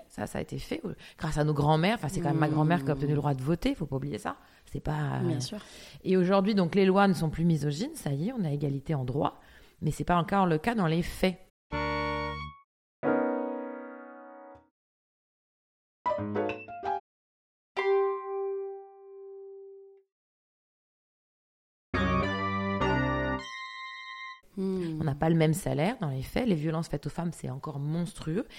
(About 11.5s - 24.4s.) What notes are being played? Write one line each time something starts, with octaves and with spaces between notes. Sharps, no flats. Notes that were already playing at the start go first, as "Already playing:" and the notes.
D2 D4 A#4 C#6
B3 C#4 D#4 A#4
D5 D#5 B5
G#2
D#4 F#4 A4 B4 C#5 F5
E7
F5
G4 F5 G5 G#5
G4 C6
C2 F#2 C#5 D#5 D6
G2 D5 B5
C2 C3 D4 A#5
C6 A#6 B6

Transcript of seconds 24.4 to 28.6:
Hmm. On n'a pas le même salaire dans les faits. Les violences faites aux femmes, c'est encore monstrueux.